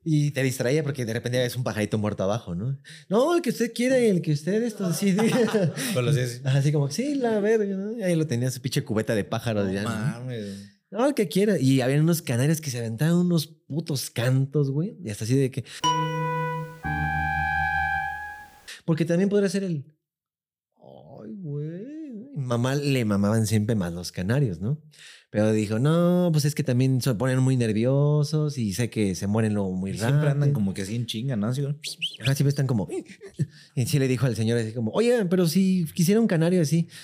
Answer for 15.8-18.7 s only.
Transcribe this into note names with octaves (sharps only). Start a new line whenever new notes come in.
D#3 B4 B5
D#2 D3 G5 G#5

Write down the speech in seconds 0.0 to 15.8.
Y te distraía porque de repente ves un pajarito muerto abajo, ¿no? No, el que usted quiere, el que usted esto así. Pero lo hacía así. como, sí, la verga, ¿no? Y ahí lo tenía su pinche cubeta de pájaros No mames. No, el que quiera. Y habían unos canarios que se aventaban unos putos cantos, güey. Y hasta así de que.